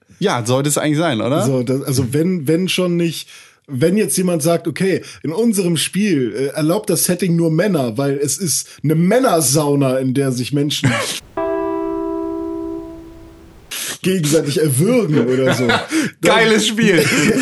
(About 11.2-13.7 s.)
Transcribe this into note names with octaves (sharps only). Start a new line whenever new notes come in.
E4 G4